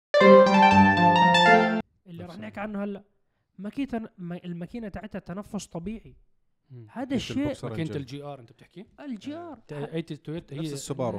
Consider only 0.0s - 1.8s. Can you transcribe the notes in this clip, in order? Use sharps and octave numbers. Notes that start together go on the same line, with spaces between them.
D5
G3 C5
G3 G5
A5
G5
G2 A5
F3 A5
A#5
F3
A5
A3 F5
G5